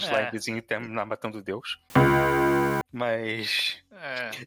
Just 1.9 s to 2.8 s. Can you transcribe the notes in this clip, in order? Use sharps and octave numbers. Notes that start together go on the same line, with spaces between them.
C#2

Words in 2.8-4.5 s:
Mas É.